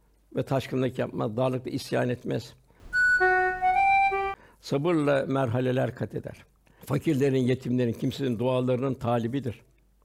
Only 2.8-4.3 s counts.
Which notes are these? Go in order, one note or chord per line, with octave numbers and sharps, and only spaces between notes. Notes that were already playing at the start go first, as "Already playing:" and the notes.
F#6
F#4
F#5
G5
G4